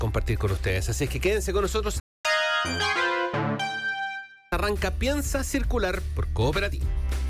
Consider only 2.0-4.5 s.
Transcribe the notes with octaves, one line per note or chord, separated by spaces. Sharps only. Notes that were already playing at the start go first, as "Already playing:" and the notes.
D#5 F5 A#5 F#6 G#6
F2 G6 D7
G#4 G5 G#5 C6 C#6
F4 B4 C5
A2 D3
G5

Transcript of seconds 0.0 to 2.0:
compartir con ustedes. Así es que quédense con nosotros.